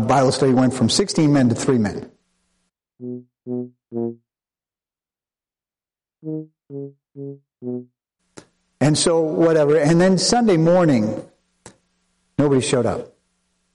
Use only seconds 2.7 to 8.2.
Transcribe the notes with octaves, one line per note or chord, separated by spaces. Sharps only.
B2
B2
A#2
D#3
C#3
C#3
B2